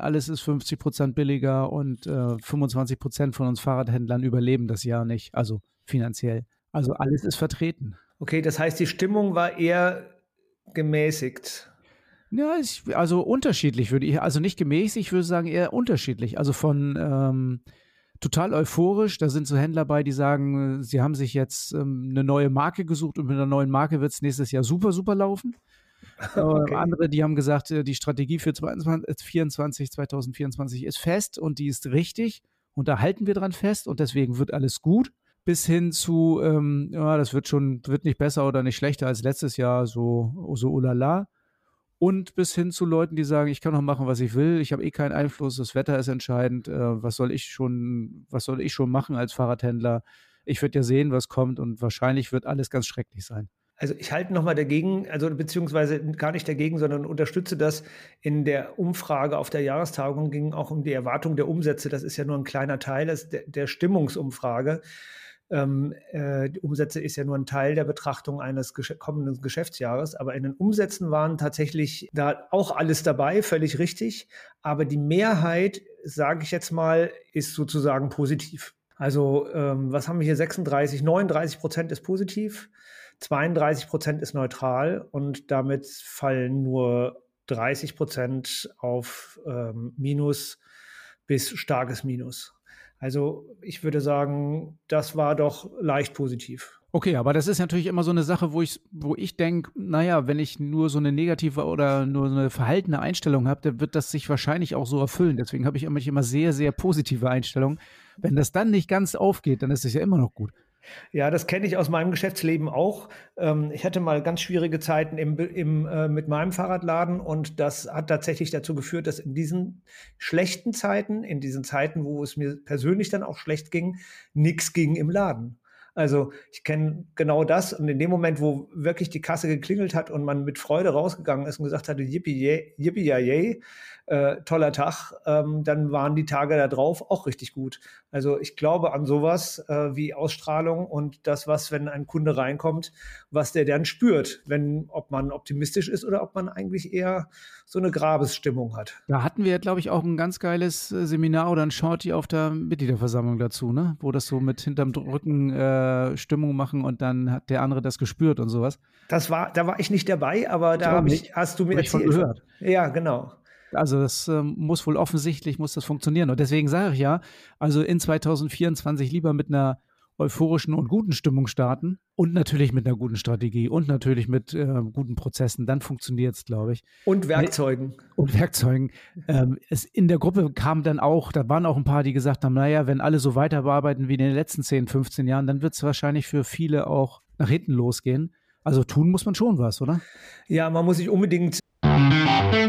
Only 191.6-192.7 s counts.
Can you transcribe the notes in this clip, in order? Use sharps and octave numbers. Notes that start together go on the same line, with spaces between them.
D2
C#3
D#3
C#4 G4
G2
A3